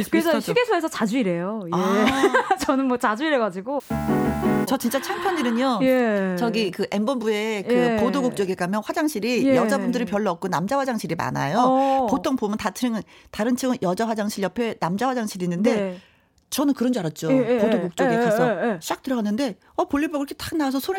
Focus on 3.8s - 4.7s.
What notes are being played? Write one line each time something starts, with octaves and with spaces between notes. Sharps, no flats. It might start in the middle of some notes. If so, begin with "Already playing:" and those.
D2
D3 G#3 B3 F#4
D2
D3 G#3 B3 F#4